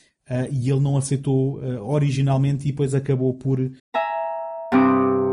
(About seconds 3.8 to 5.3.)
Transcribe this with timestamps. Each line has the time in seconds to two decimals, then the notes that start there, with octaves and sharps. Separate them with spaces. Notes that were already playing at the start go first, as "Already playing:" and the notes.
3.94 E5 G#5 A#5
4.72 G2 C3 G3 C4 D6 D#6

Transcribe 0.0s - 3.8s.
ah, e ele não aceitou ah, originalmente e depois acabou por,